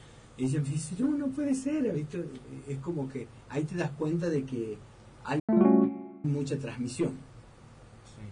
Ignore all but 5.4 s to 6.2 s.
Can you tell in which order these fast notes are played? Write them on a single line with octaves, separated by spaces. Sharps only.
A3 F4 G3 F#4 C#4